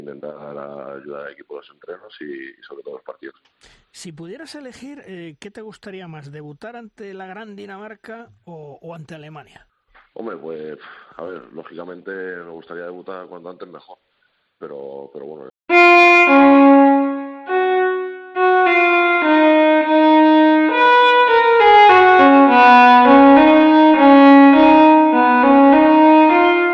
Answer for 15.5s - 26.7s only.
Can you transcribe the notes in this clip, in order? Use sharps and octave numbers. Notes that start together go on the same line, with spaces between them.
F4
C#4
F#4
F#4
F4
D#4
D#4
B4
A#4
G#4
F#4
C#4
B3
C#4
D#4
C#4
D#4
B3
C#4
D#4
F4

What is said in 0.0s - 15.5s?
intentar ayudar al equipo en los entrenos y, y sobre todo los partidos. Si pudieras elegir, eh, ¿qué te gustaría más? ¿Debutar ante la gran Dinamarca o, o ante Alemania? Hombre, pues, a ver, lógicamente me gustaría debutar cuanto antes mejor, pero, pero bueno,